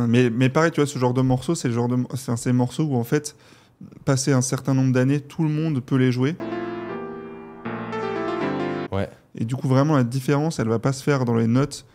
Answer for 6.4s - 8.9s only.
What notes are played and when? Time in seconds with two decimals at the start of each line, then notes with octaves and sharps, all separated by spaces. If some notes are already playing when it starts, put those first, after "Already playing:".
Already playing: A#1 A#2 A3 C4 E4 F4
6.52 F4
6.89 E2 E3 A#3 G4
7.65 A#1 A#2 A3
7.92 A4
8.03 G4
8.16 E4
8.28 F4
8.41 G2 D3 G3 C4 E4
8.60 F4